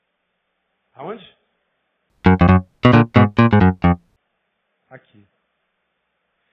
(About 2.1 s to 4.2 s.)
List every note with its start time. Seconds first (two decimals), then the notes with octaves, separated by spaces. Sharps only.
2.26 F#2
2.41 F2
2.49 F#2
2.85 B2
2.93 A#2 D3
3.16 G#2 B2
3.39 A#2
3.53 G#2
3.61 F#2
3.84 F2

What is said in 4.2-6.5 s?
Aqui.